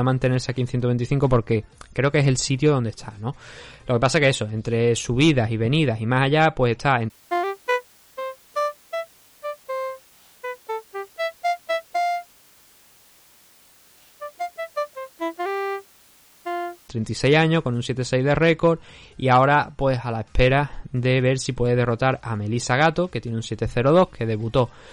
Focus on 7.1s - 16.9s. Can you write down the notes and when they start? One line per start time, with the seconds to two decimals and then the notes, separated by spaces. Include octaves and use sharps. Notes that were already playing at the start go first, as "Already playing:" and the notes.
7.31 F4
7.43 G4
7.68 B4
8.18 C5
8.56 D5
8.93 E5
9.44 D5
9.69 C5
10.44 B4
10.69 A4
10.94 G4
11.19 E5
11.44 F5
11.69 E5
11.94 F5
14.21 D5
14.40 F5
14.58 E5
14.77 D5
14.96 C5
15.21 E4
15.39 F4
15.46 G4
16.46 F4